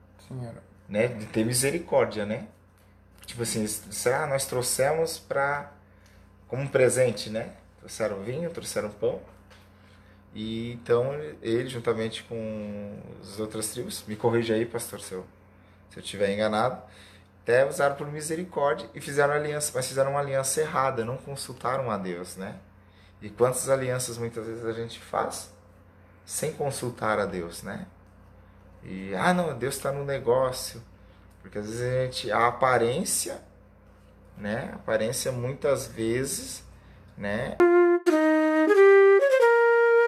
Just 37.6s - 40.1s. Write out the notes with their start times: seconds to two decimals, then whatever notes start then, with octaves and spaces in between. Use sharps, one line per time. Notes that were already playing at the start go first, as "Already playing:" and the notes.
Already playing: F4
38.06 F4
38.11 D#4
38.68 G#4
38.75 G4
39.21 C#5
39.31 C5
39.41 A#4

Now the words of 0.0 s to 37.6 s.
Sim, era. Né? De ter misericórdia, né? Tipo assim, será ah, nós trouxemos para como um presente, né? Trouxeram vinho, trouxeram pão. E então ele, juntamente com as outras tribos, me corrija aí, pastor, se eu, se eu estiver enganado, até usaram por misericórdia e fizeram aliança, mas fizeram uma aliança errada, não consultaram a Deus, né? E quantas alianças muitas vezes a gente faz sem consultar a Deus, né? E, ah, não, Deus está no negócio. Porque às vezes a gente, a aparência, né? A aparência muitas vezes, né?